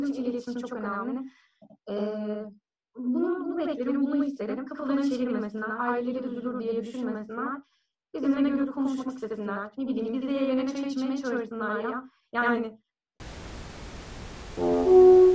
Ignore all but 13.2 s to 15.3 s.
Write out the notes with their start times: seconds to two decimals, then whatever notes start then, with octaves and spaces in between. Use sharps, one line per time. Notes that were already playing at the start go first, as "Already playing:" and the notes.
14.57 F2
14.86 F#4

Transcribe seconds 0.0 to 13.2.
için iletişim çok önemli. Ee, bunu, bunu beklerim, bunu isterim. Kafalarını çevirmesinler, aileleri üzülür diye düşünmesinler. Bizimle görüp konuşmak istesinler. Ne bileyim bizle yerine çay içmeye çağırsınlar ya. Yani